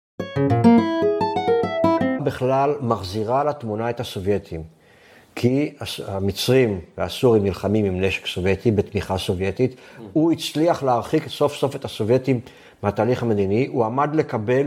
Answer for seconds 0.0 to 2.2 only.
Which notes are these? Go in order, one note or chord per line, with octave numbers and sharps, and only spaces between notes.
C#5
C#3
A#2
A#3
E4
G#4
A5
F#5
A#4
E5
E4
C4